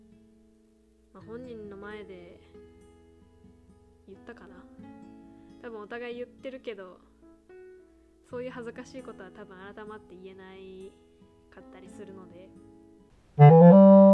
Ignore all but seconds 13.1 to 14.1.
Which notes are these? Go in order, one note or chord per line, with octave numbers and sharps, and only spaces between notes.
D3
E3
F3
G3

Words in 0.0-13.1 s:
まあ、本人の前で言ったかな。多分お互い言ってるけどそういう恥ずかしいことは多分改まって言えないかったりするので